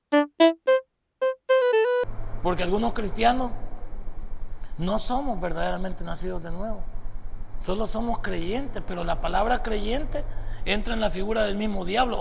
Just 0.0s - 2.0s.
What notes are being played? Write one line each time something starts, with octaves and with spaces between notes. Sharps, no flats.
D4
E4
C5
C5
C5
B4
A4
B4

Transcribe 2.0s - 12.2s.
Porque algunos cristianos no somos verdaderamente nacidos de nuevo. Solo somos creyentes, pero la palabra creyente entra en la figura del mismo diablo.